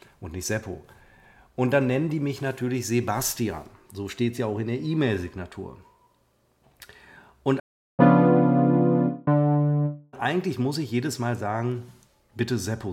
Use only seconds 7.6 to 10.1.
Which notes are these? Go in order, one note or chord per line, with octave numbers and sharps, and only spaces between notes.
C#3 F3 B3 D4 F4
D3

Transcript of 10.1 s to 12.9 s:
eigentlich muss ich jedes Mal sagen, bitte Seppo